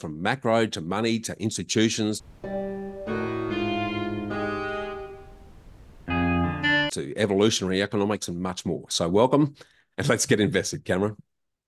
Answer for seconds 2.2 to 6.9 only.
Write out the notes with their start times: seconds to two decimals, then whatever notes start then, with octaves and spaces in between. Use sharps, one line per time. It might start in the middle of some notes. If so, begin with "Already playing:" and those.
2.44 G3
3.07 A2 D3 D#3 F#4
3.51 G#2 F4
4.31 G#3 G4
6.08 F2 G#4
6.44 D3
6.63 D4